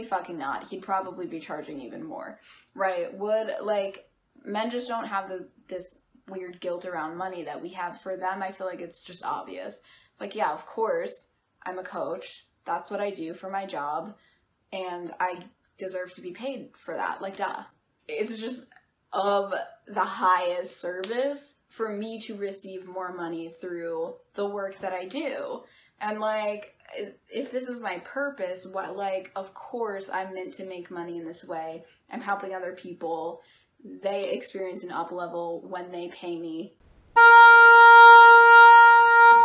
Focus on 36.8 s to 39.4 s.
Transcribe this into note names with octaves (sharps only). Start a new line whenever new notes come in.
A#4 A#5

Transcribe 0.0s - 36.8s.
fucking not. He'd probably be charging even more, right? Would like men just don't have the this weird guilt around money that we have. For them, I feel like it's just obvious. It's like, yeah, of course, I'm a coach. That's what I do for my job. And I deserve to be paid for that. Like, duh. It's just of the highest service for me to receive more money through the work that I do. And like, if this is my purpose, what, like, of course I'm meant to make money in this way. I'm helping other people. They experience an up level when they pay me.